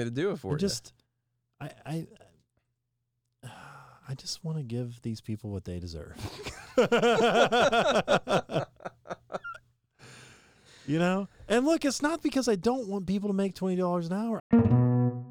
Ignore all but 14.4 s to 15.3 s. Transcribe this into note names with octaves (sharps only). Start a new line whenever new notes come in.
A#3
A2
G#2
B2